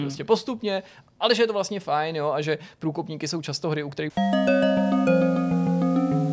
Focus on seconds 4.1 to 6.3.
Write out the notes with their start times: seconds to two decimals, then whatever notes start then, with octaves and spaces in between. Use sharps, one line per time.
4.17 G3 F5
4.33 C4 D#5
4.47 C4 C#5
4.62 G3 D#5
4.77 G3
4.92 C4
5.07 F3 C5
5.21 C4
5.36 C4
5.51 F3
5.67 F3
5.82 C4
5.96 C#4
6.12 D#3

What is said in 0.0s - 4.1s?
prostě postupně, ale že je to vlastně fajn, jo, a že průkopníky jsou často hry, u kterých